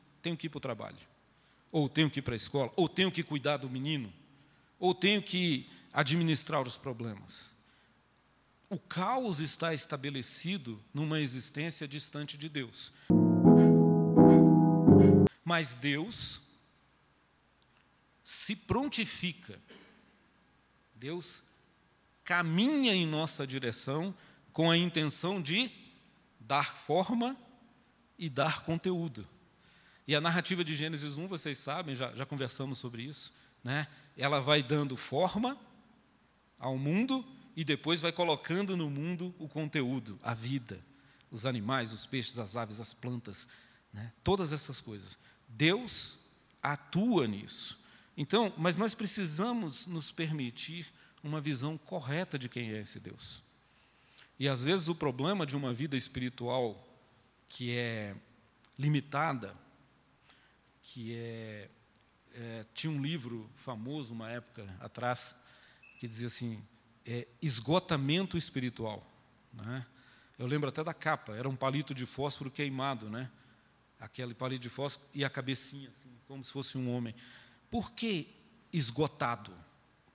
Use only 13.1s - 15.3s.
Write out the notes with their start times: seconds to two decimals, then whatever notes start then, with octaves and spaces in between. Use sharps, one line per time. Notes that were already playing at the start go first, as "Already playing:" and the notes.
Already playing: A2 F3 A#3 D#4
13.44 E3 G#3 B3
14.16 E3 G3 B3 D#4
14.87 G2 D3 F3 G#3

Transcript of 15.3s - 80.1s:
mas Deus se prontifica. Deus caminha em nossa direção com a intenção de dar forma e dar conteúdo. E a narrativa de Gênesis 1, vocês sabem, já, já conversamos sobre isso, né? ela vai dando forma ao mundo e depois vai colocando no mundo o conteúdo, a vida, os animais, os peixes, as aves, as plantas, né? todas essas coisas. Deus atua nisso. Então, mas nós precisamos nos permitir uma visão correta de quem é esse Deus. E às vezes o problema de uma vida espiritual que é limitada, que é, é tinha um livro famoso uma época atrás que dizia assim é, esgotamento espiritual, né? Eu lembro até da capa, era um palito de fósforo queimado, né? Aquele palito de fósforo e a cabecinha, assim, como se fosse um homem. Por que esgotado?